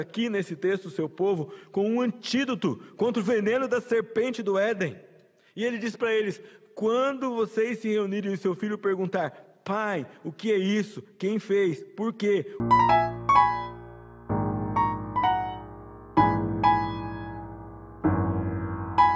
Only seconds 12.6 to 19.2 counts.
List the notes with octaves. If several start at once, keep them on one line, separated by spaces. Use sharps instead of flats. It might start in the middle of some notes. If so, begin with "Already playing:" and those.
Already playing: A#1 A#2
B5
A#5
E5 G#5
C#6
G#5 B5
A#1 G#2 D#3
A#5 C#6
B5
F#5 A#5
A#1 G#2 E3 G#5 B5
G#5 B5
G#1 F#2 E3
G#5 B5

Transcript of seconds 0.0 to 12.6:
aqui nesse texto o seu povo com um antídoto contra o veneno da serpente do Éden. E ele diz para eles: quando vocês se reunirem e seu filho perguntar, Pai, o que é isso? Quem fez? Por quê?